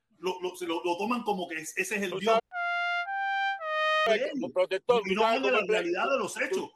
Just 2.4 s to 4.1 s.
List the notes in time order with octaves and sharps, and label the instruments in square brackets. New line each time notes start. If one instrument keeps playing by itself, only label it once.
[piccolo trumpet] F5
G5
D#5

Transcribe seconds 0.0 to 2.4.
lo, lo- se lo, lo toman como que es- ese es el Tú Dios de